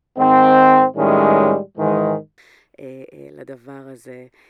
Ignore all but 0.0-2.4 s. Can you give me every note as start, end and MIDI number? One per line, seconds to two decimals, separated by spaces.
0.17 0.84 44
0.17 0.84 51
0.17 0.84 60
0.97 1.58 45
0.97 1.58 51
0.97 1.58 55
0.97 1.58 56
0.97 1.58 61
1.78 2.15 44
1.78 2.15 51
1.78 2.15 52
1.78 2.15 56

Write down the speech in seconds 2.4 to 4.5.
uh, לדבר הזה,